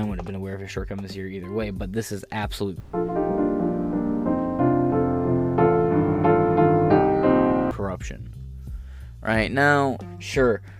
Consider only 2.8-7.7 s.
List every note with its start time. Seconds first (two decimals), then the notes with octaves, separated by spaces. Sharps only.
2.93 A#1 F4 A4
3.08 F4
3.16 D#4 G4
3.27 A#2 G3 A#3
3.38 D4 F4
3.59 A#1 D4 F4
3.93 A#2 G3 A#3 D4
4.25 F2 C4 D#4
4.59 C3 F3 D4 F4
4.92 F2 F4 A4
5.25 C3 F3
5.58 A1 F4 A4
5.91 G2 D#3
6.24 A1 F4 A4
6.57 G2 D#3 F4 A4
6.90 C2 D#4 G4
7.23 A#2 F3 C4 D#4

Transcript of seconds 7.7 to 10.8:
corruption. Right? Now, sure,